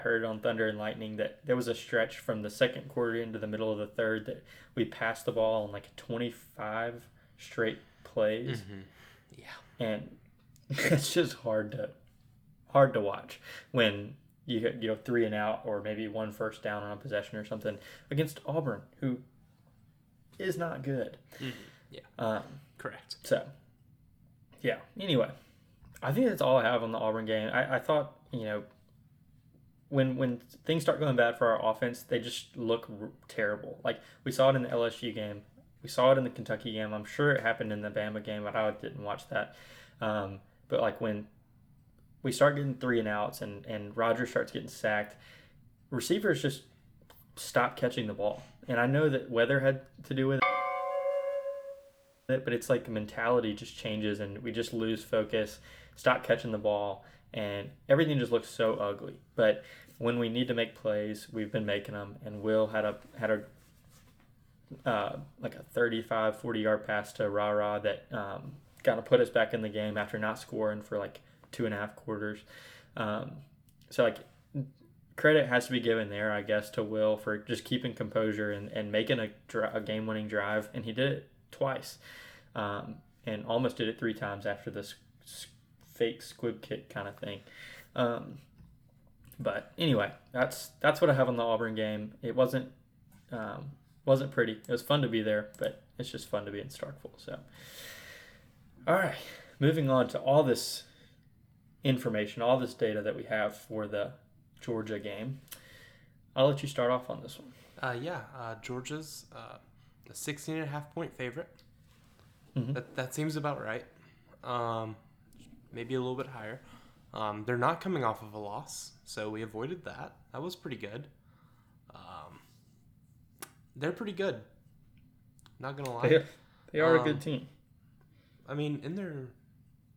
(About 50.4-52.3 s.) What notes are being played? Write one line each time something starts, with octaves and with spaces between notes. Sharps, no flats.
C5 C#5 F#5 D6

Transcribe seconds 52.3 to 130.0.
it, but it's like the mentality just changes and we just lose focus, stop catching the ball, and everything just looks so ugly. But when we need to make plays, we've been making them. And Will had a had a uh, like a 35, 40 yard pass to Rara that um, kind of put us back in the game after not scoring for like two and a half quarters. Um, so like credit has to be given there, I guess, to Will for just keeping composure and, and making a, a game winning drive. And he did it twice um, and almost did it three times after this fake squib kick kind of thing. Um, but anyway, that's that's what I have on the Auburn game. It wasn't um, wasn't pretty. It was fun to be there, but it's just fun to be in Starkville. So, all right, moving on to all this information, all this data that we have for the Georgia game. I'll let you start off on this one. Uh, yeah. Uh, Georgia's uh, a 16 and a half point favorite. Mhm. That that seems about right. Um, maybe a little bit higher. Um, they're not coming off of a loss, so we avoided that. That was pretty good. Um, they're pretty good. Not gonna lie. They, they are a Um, good team. I mean, in their